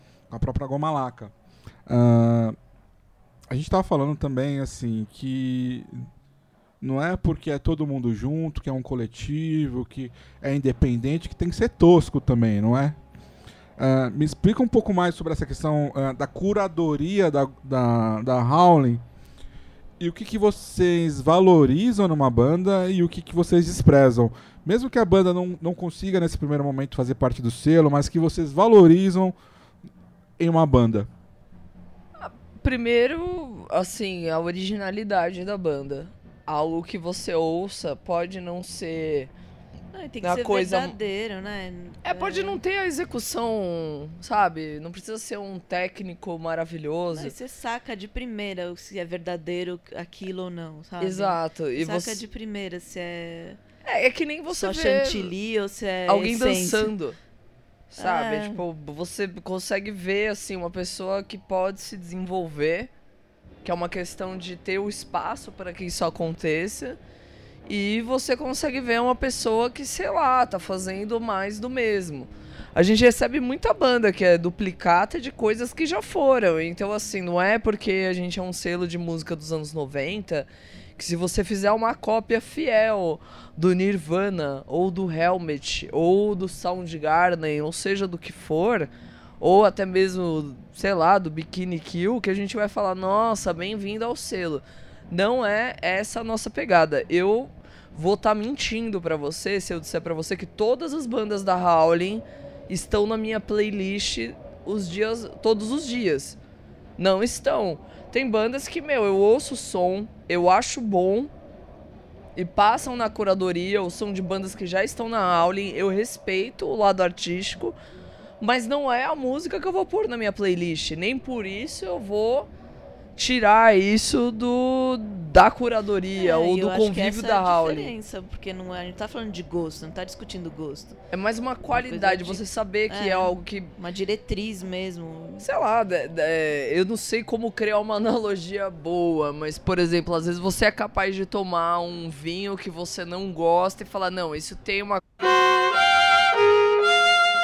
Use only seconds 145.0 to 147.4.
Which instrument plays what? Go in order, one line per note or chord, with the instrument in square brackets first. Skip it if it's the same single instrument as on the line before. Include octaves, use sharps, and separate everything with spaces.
[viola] F#4 C5
F5 G5
G#4 A#4
F5